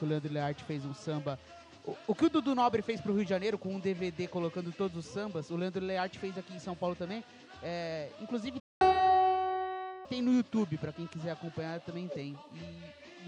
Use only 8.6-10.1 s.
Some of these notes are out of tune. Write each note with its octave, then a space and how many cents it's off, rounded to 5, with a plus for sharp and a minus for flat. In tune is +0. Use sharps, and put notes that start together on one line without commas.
F#4 +20